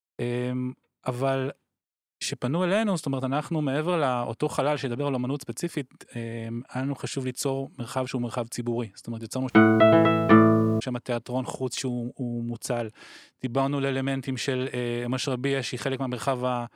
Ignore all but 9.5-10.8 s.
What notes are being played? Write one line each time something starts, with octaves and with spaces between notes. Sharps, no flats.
A2 F#5
E5
E3
E5
A2 D5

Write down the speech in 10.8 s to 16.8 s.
שם תיאטרון חוץ שהוא הוא מוצל. דיברנו על אלמנטים של אה, משרביה שהיא חלק מהמרחב